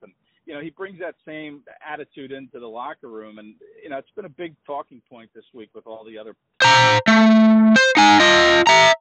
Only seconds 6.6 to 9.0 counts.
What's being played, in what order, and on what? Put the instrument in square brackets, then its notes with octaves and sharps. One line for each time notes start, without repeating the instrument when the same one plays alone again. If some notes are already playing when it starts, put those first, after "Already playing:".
[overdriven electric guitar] C5 A#5
A3
C5
D#4 G#5
F4 D#5
E5 A#5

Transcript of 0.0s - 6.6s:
And you know he brings that same attitude into the locker room. And you know it's been a big talking point this week with all the other